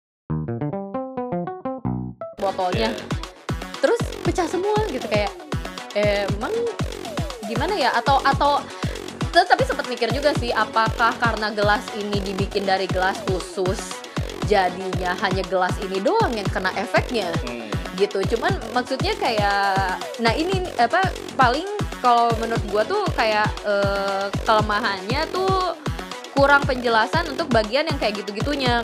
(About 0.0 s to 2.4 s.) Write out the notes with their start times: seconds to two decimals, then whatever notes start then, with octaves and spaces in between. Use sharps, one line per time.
0.30 D#2
0.48 A#2
0.61 D3
0.73 G3
0.94 C4
1.17 B3
1.32 F3
1.47 F#4
1.65 C4
1.85 B1
2.21 E5